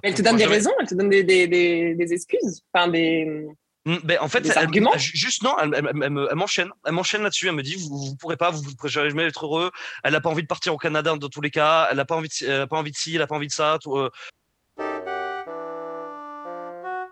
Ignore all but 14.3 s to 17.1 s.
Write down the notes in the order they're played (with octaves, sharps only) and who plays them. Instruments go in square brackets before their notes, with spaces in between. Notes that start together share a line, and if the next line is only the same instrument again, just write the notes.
[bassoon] F#2 [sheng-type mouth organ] D#4 G4 A4
[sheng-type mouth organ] G4 F#5
[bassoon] E3 [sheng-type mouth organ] D4
[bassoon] F3
[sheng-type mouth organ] F#4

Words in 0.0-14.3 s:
Elle te donne des raisons, elle te donne des, des, des, des excuses, enfin des. Mm, ben, en fait, elle, arguments juste non, elle, m'enchaîne, elle m'enchaîne là-dessus. Elle me dit, vous, vous pourrez pas, vous, vous pourrez jamais être heureux. Elle n'a pas envie de partir au Canada dans tous les cas. Elle n'a pas envie, de, elle a pas envie de ci, elle n'a pas envie de ça. Tout, euh,